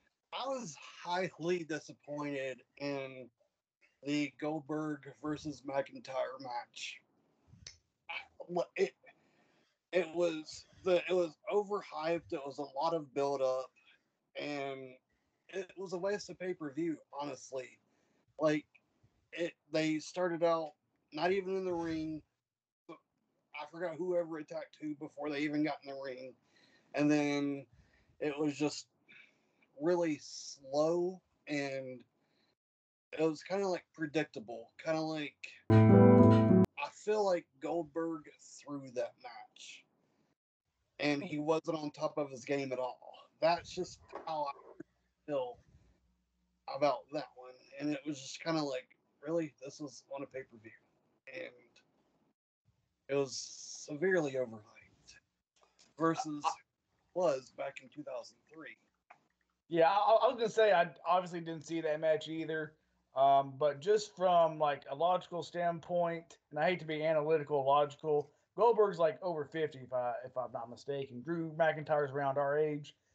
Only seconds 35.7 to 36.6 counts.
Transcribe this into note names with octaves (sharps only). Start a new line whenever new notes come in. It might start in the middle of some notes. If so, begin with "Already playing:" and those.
Already playing: A2
G3 B3
A2
F#3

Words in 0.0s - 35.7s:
I was highly disappointed in the Goldberg versus McIntyre match. It it was the it was overhyped. It was a lot of build up, and it was a waste of pay per view. Honestly, like it, they started out not even in the ring. I forgot whoever attacked who before they even got in the ring, and then it was just really slow and it was kind of like predictable. Kind of like